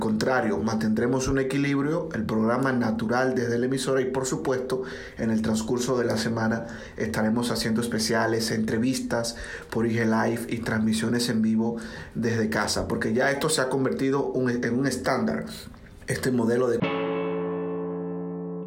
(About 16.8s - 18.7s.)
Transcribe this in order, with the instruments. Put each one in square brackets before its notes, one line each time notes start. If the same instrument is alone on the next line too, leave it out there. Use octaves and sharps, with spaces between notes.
[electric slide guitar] F3 C#4 A4 C#5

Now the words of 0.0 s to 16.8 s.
contrario, mantendremos un equilibrio, el programa natural desde la emisora y por supuesto en el transcurso de la semana estaremos haciendo especiales, entrevistas por IG Live y transmisiones en vivo desde casa, porque ya esto se ha convertido en un estándar este modelo de